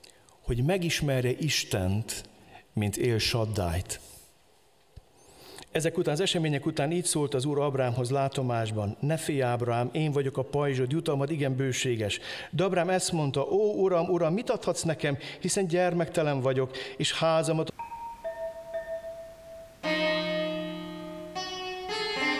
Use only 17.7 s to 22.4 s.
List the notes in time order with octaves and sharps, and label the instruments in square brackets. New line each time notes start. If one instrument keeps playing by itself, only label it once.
[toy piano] A#5
E5
E5
[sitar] F3 D#4
F#4
G#4 A4
C4 D4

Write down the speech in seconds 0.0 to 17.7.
hogy megismerje Istent, mint él Saddájt. Ezek után, az események után így szólt az Úr Abrámhoz látomásban, ne félj Ábrám, én vagyok a pajzsod, jutalmad igen bőséges. De Abrám ezt mondta, ó Uram, Uram, mit adhatsz nekem, hiszen gyermektelen vagyok, és házamat